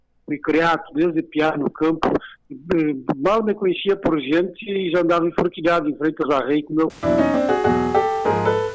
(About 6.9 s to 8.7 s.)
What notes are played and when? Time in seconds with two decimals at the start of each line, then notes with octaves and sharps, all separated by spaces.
7.03 E2 B2 F#3 D4 E4
7.18 C#4 D#4
7.34 C4 D4
7.49 F#4 G#4
7.64 E2 B2 F#3 F#4 G#4
7.95 G4 A4
8.25 G#2 F3 G#4 A#4
8.45 A4 B4